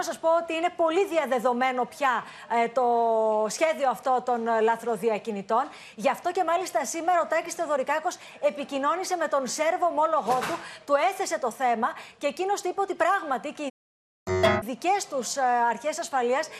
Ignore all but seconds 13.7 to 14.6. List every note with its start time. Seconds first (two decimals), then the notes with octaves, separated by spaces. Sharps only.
14.27 F#2
14.43 A#2 G#3 E5